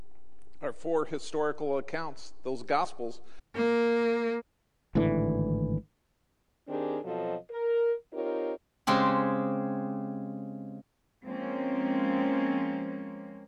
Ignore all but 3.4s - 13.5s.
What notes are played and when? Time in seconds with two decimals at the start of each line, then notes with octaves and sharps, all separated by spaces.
3.55 A#3
4.95 G#1 A2 D3 E3
6.69 D#3 C4 D4 G4 G#4 A#4
7.04 B2 F3 F#3 C4 A4 D#5
7.51 A#4
8.13 C4 D#4 F4 G4 A#4 C#5
8.87 C#3 G#3 C4 G4
11.25 F3 G#3 A#3 C4 C#4